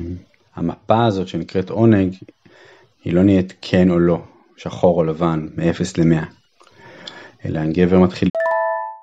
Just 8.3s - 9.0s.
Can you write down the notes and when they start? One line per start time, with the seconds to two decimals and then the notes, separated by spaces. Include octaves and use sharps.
8.35 E5
8.40 A6
8.46 B5
8.51 A5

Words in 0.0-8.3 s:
המפה הזאת שנקראת עונג, היא לא נהיית כן או לא, שחור או לבן, מ-0 ל-100. אלא גבר מתחיל